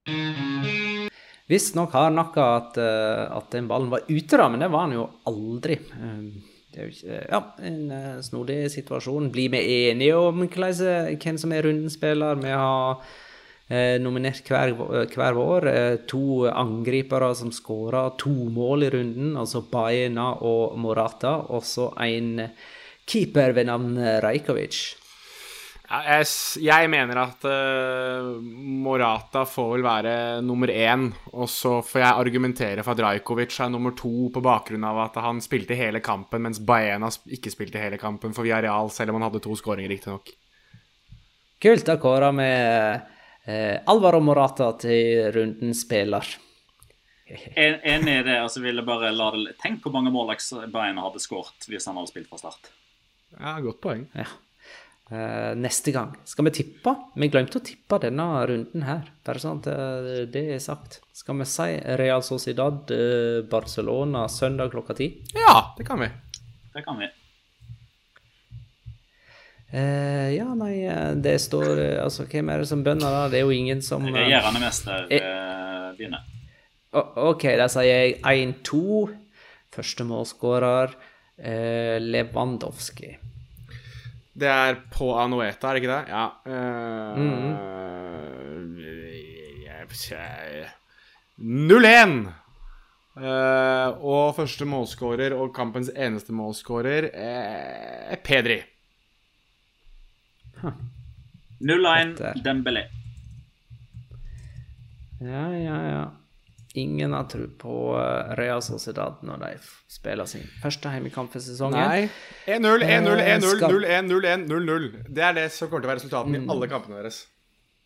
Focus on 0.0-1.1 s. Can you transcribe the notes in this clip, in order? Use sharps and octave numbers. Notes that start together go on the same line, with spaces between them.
D#3
C#3
G#3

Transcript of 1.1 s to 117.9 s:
visstnok hardnakka at, eh, at den ballen var ute, da, men det var han jo aldri. Eh, det er jo ikke Ja, en eh, snodig situasjon. Blir vi enige om hvem som er rundens spiller? Vi Eh, nominert hver, hver, vår. Eh, to angripere som skåra to mål i runden, altså Baena og Morata. Og så en keeper ved navn Rajkovic. Jeg, jeg, mener at uh, Morata får vel være nummer én. Og så får jeg argumentere for at Rajkovic er nummer to på bakgrunn av at han spilte hele kampen, mens Baena ikke spilte hele kampen for Villarreal, selv om han hadde to skåringer, riktignok. Kult. Da kårer vi eh, Alvaro Morata til rundens spiller. Enig i det. altså ville bare la det Tenk hvor mange mål Bayern hadde skåret hvis han hadde spilt fra start. Ja, Godt poeng. Ja. Eh, neste gang skal vi tippe. Vi glemte å tippe denne runden her. Bare sånn at uh, det er sagt. Skal vi si Real Sociedad uh, Barcelona søndag klokka ti? Ja, det kan vi. Det kan vi. Uh, ja, nei, eh, det står uh, Altså, hvem er det som bønner, da? Det er jo ingen som uh, Regjerende mester eh, begynner. OK, da sier jeg 1-2. Første målskårer Lewandowski. Det er på Anueta, er det ikke det? Ja. Mm. 0-1! og første målskårer og kampens eneste målskårer er Pedri. 0-1 Dembélé. Ja, ja, ja. Ingen har tro på eh, Real Sociedad når de spiller sin første hjemmekamp for sesongen. Nei. 1-0, 1-0, 1-0, 0-1, 0-1, 0-0. Det er det som kommer til å være resultatene i mm. alle kampene deres.